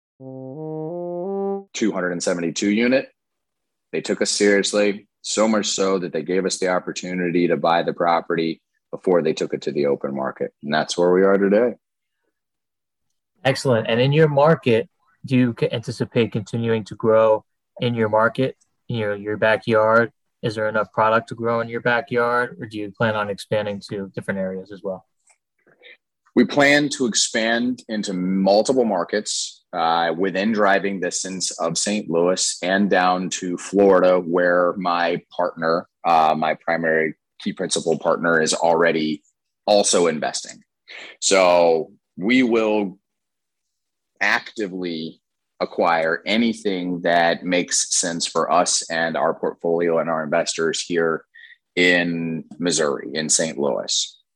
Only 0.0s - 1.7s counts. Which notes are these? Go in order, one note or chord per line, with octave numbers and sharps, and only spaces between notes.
C3
D#3
F3
G3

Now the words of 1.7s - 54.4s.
272 unit, they took us seriously, so much so that they gave us the opportunity to buy the property before they took it to the open market. And that's where we are today. Excellent. And in your market, do you anticipate continuing to grow in your market, in your, your backyard? Is there enough product to grow in your backyard, or do you plan on expanding to different areas as well? We plan to expand into multiple markets uh, within driving distance of St. Louis and down to Florida, where my partner, uh, my primary key principal partner, is already also investing. So we will actively acquire anything that makes sense for us and our portfolio and our investors here in Missouri, in St. Louis.